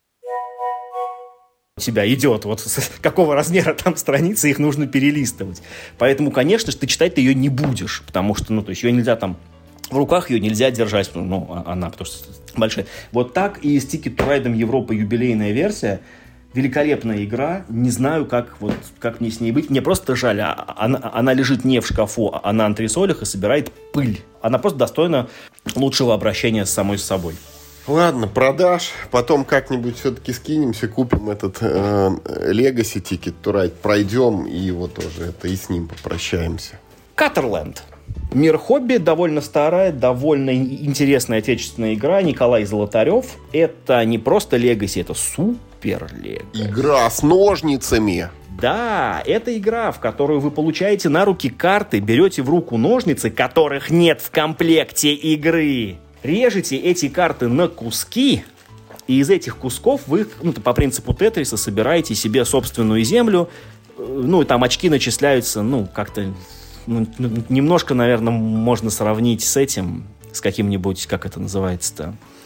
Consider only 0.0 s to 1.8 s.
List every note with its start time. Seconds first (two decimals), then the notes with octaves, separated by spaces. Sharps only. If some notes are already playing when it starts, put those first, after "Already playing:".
0.24 B4 D#5 F#5 B5
0.57 B4 D#5 F#5 B5
0.90 B4 F#5 C#6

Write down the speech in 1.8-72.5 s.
тебя идет, вот с какого размера там страницы, их нужно перелистывать. Поэтому, конечно же, ты читать ты ее не будешь, потому что, ну, то есть ее нельзя там в руках ее нельзя держать, ну, а, она, потому что большая. Вот так и с Ticket to Ride Европа юбилейная версия– великолепная игра. Не знаю, как, вот, как мне с ней быть. Мне просто жаль. А, она, она лежит не в шкафу, а на антресолях и собирает пыль. Она просто достойна лучшего обращения с самой собой. Ладно, продашь. Потом как-нибудь все-таки скинемся, купим этот э, Legacy Ticket to Ride, пройдем и его тоже это и с ним попрощаемся. Катерленд. Мир хобби довольно старая, довольно интересная отечественная игра. Николай Золотарев. Это не просто Legacy, это супер Legacy. Игра с ножницами. Да, это игра, в которую вы получаете на руки карты, берете в руку ножницы, которых нет в комплекте игры. Режете эти карты на куски, и из этих кусков вы, ну, по принципу Тетриса, собираете себе собственную землю. Э, ну, там очки начисляются, ну, как-то ну, немножко, наверное, можно сравнить с этим, с каким-нибудь, как это называется-то,